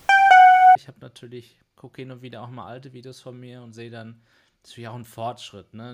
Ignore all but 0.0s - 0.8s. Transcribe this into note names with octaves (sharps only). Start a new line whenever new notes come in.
G5
F#5